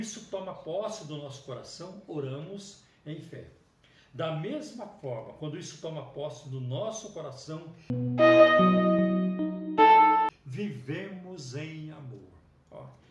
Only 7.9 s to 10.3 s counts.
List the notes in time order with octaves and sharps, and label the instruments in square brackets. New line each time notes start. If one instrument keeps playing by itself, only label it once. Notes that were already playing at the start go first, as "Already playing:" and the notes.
Already playing: [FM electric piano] B2 B3
[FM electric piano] E4 [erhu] D#5
[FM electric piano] F#3
F#3
D#4
[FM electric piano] D#4 [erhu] A4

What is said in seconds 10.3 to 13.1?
vivemos em amor. Ó.